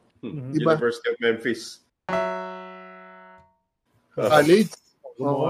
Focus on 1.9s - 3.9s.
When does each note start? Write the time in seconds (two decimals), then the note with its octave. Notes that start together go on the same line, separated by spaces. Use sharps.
2.09 F#3 E5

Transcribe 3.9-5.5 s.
College. Oo.